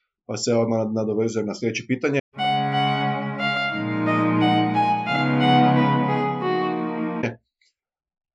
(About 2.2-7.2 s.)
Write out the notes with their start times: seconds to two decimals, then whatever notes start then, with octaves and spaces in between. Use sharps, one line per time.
2.38 C#3 G#3 C#4 F#5
2.72 F#5
3.40 F5
3.73 A#2 F3 G#3 D#4
4.07 D#5
4.40 F#5
4.74 G#5
5.07 C#3 F3 G#3 B3 D#4 F5
5.41 F#5
5.75 B4
6.08 G#4
6.42 F3 A#3 D#4 F#4